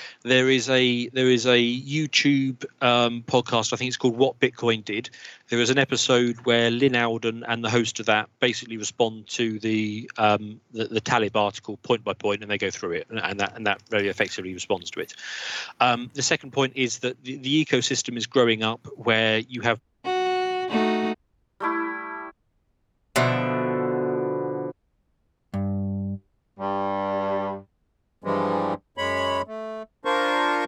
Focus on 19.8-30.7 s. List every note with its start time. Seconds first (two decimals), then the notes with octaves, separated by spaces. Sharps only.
20.05 F#4
20.70 A3 D#4 F#4
21.60 G3 A3 E4
23.16 B2 D3 F3 E5
25.54 G2
26.59 G2 G3
28.24 G2 E3 F3 G3 G#3
28.98 F#2 G#3 C#5 B5
29.47 A3
30.05 D4 F4 A#4 C5 C#6